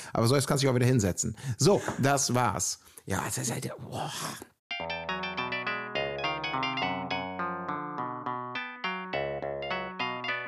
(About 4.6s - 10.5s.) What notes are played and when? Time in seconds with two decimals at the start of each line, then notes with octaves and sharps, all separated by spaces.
4.71 F5 G5
4.80 E2
4.90 G5 A5
5.09 F#3 G#5 A#5
5.23 G5 A5
5.37 B2 G5 A5
5.52 D5 E5
5.67 G#3 D5 E5
5.95 C#2 D#5 F5
6.18 G#5
6.24 D#3 F5 G5
6.44 F#5 G#5
6.54 C3
6.63 F5 G5
6.77 F5
6.82 F#2 E5 F#5
7.11 F#2 F#5 G#5
7.39 F3
7.69 D3
7.98 B2
8.26 B2
8.55 B3 G5 A5
8.84 F#3 F5 G5
9.13 C#2 E5 F#5
9.42 C#2
9.62 F5
9.70 F#3 E5 F#5
9.99 B2 D#5 F5
10.24 F5
10.28 B3 D5 E5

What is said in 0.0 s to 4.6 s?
Aber so, jetzt kannst du dich auch wieder hinsetzen. So, das war's. Ja, das ist halt, boah,